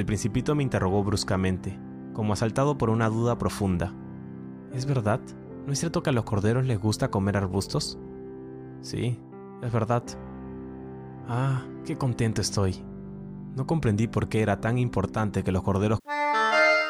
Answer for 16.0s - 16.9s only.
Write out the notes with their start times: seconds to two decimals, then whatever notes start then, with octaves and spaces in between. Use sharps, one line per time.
16.08 D4
16.33 A3
16.52 D#4 F5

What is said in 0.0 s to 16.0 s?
el principito me interrogó bruscamente, como asaltado por una duda profunda. ¿Es verdad? ¿No es cierto que a los corderos les gusta comer arbustos? Sí, es verdad. Ah, qué contento estoy. No comprendí por qué era tan importante que los corderos